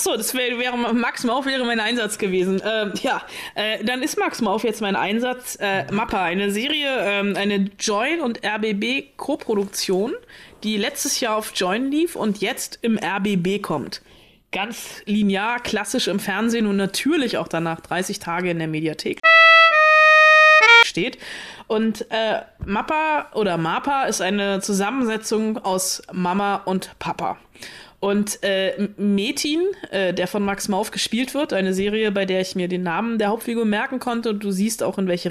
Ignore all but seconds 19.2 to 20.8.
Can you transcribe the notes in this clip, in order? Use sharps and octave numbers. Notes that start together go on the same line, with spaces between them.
E5
D#5
A4
A#4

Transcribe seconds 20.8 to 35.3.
steht. Und äh, Mappa oder Mappa ist eine Zusammensetzung aus Mama und Papa. Und äh, Metin, äh, der von Max Mauf gespielt wird, eine Serie, bei der ich mir den Namen der Hauptfigur merken konnte und du siehst auch, in welche